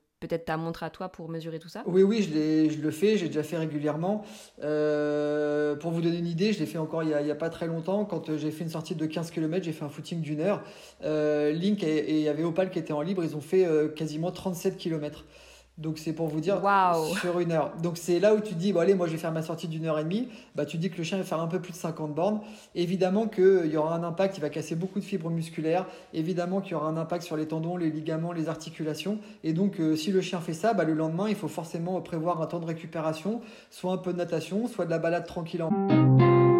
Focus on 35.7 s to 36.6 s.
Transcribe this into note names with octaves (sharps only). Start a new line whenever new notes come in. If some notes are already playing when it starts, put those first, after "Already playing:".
Already playing: G3
C3 D#4
G3 F4